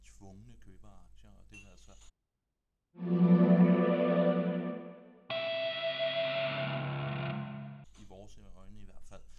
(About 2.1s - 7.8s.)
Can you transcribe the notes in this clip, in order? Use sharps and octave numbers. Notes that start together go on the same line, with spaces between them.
F3 F#3 A3 B3 D5
C#2 E5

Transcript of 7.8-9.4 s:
i vores øjne i hvert fald